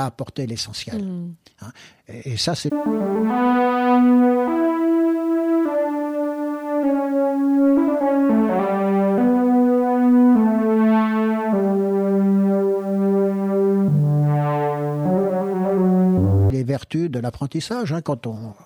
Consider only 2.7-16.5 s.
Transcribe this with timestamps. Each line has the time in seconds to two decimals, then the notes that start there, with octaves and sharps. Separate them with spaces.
2.71 D4
2.86 A3
3.01 G3
3.15 A3
3.30 B3
4.48 E4
5.65 D4
6.83 C#4
7.77 E4
7.88 D4
8.01 C#4
8.29 A3
8.49 F#3
8.59 G3
9.18 B3
10.35 A3
11.53 G3
13.88 D3
15.05 F#3
15.17 G3
15.29 F#3
15.41 G3
15.53 F#3
15.65 G3
15.77 F#3
16.17 F#2
16.23 G2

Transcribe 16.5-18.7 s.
les vertus de l'apprentissage. Hein. Quand, on,